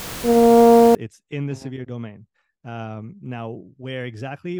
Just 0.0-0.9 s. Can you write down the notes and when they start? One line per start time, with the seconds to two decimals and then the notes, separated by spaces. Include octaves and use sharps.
0.25 A#3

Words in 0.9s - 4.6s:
It's in the Mhm. severe domain. Um, now, where exactly?